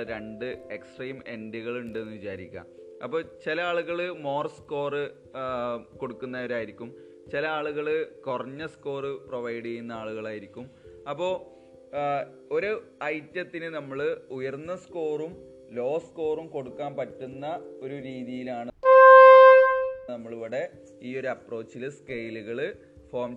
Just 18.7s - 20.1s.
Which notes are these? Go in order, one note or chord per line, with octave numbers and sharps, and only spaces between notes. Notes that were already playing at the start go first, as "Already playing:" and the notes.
C5